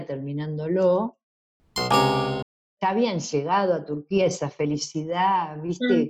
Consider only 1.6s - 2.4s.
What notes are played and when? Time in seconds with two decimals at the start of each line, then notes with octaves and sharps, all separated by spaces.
1.76 B1 C6
1.91 C#2 C3 C#5 G#5 A#5 D6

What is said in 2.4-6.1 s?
ya habían llegado a Turquía esa felicidad, viste, mm.